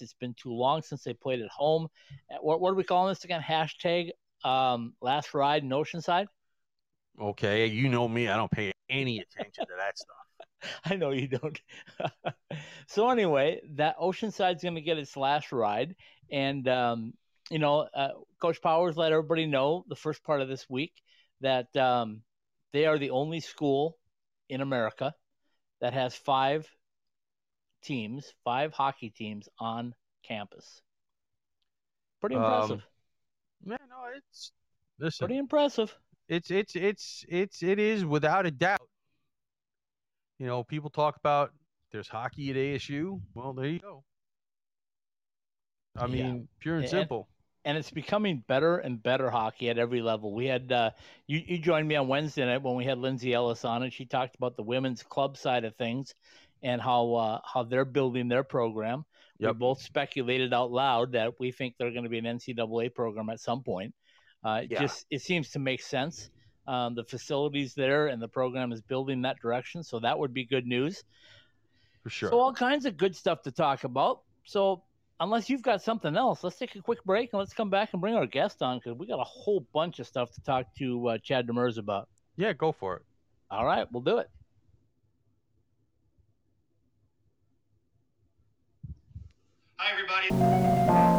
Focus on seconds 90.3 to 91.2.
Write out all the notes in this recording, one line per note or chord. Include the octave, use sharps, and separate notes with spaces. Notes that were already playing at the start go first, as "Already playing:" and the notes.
Already playing: C3 F#3 A#3 C#4
F5
F#5
F5
F5
F3 A#3 C#4 D#5